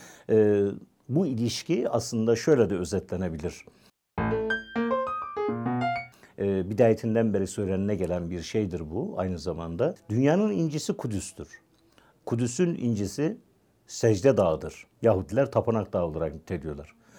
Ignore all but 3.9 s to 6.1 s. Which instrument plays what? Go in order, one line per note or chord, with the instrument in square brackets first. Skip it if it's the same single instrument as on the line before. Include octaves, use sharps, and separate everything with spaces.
[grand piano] A1
A3
G6
A#3
C5
D#6
D6
G#4
A#2
B2
F5
C#7